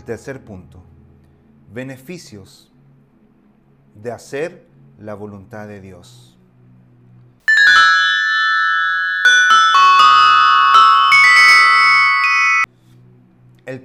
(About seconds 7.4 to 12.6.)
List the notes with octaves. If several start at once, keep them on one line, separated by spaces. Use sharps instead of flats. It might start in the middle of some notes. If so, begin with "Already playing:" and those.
A6
G#6
F#6
E6
F#6
E6
C#6
D#6
E6
C#7
B6
C#7
C#7
D#7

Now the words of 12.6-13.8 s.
El